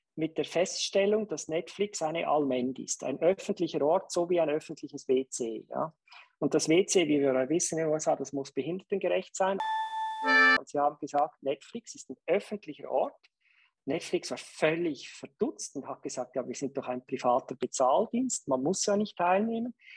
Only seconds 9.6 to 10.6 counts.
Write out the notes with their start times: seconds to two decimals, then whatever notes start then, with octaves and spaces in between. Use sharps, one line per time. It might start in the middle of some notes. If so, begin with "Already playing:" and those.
Already playing: A5
10.25 C4 A4 D5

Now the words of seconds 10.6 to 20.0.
Und sie haben gesagt, Netflix ist ein öffentlicher Ort. Netflix war völlig verdutzt und hat gesagt, ja, wir sind doch ein privater Bezahldienst, man muss ja nicht teilnehmen.